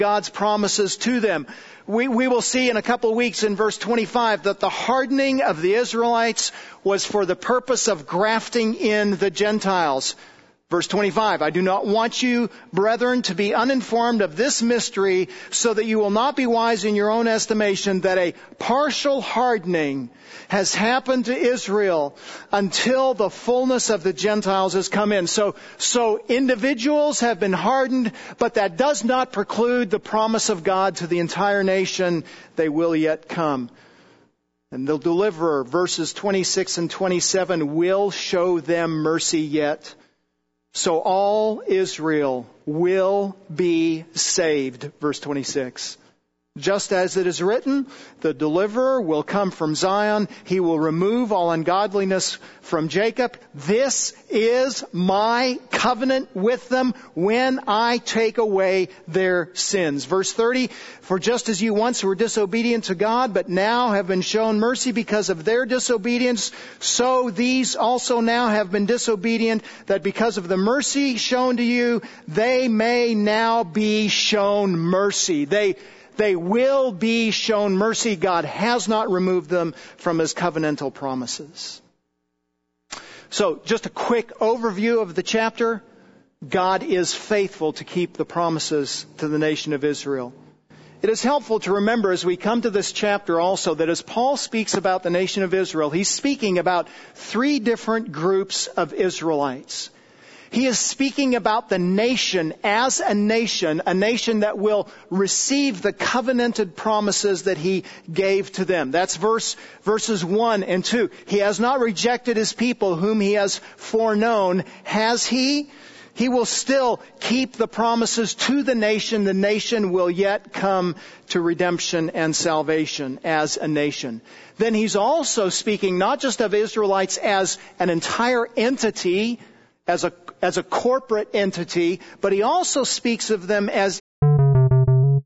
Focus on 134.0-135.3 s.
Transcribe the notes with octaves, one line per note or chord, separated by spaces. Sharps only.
D3
C#3
C3
C3
C3
C#3